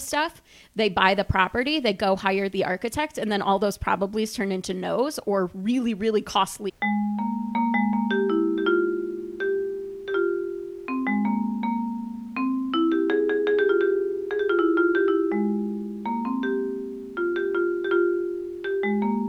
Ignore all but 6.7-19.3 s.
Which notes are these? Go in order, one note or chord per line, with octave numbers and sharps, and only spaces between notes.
G#3
A#3
A#3
G#3
A#3
G4
E4
G4
F4
G4
G4
F4
C4
G#3
A#3
A#3
C4
E4
G4
G#4
G#4
G#4
G4
F4
G4
G#4
G4
F4
E4
F4
G4
E4
G#3
A#3
C4
G4
F4
G4
F4
G4
F4
G4
G#3
A#3